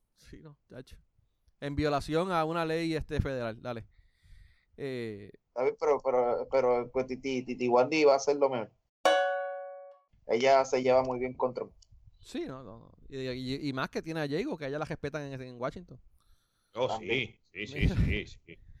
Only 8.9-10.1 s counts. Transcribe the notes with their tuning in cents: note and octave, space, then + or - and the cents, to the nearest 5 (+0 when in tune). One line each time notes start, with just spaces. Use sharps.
C#5 +20 F#5 +0